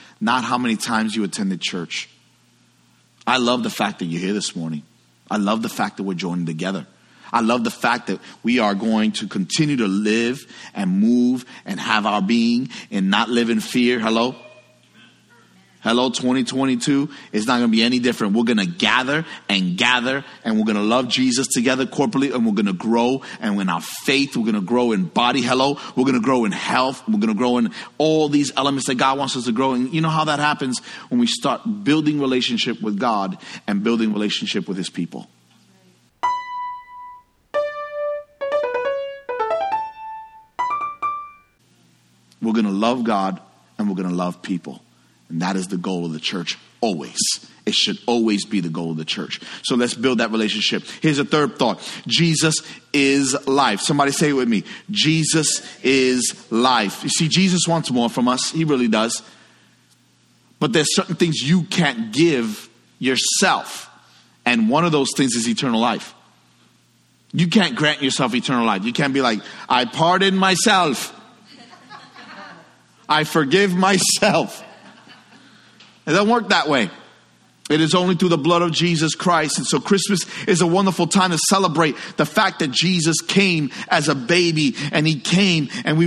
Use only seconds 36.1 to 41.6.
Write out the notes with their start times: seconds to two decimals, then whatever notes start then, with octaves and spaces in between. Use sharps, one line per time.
36.23 B5
37.54 D5
38.41 C#5
38.52 D5
38.63 B4
38.74 B4
38.85 C#5
39.29 B4
39.39 A4
39.50 E5
39.61 G5
39.72 A5
40.59 B5
40.70 D6
40.81 D6
41.02 D6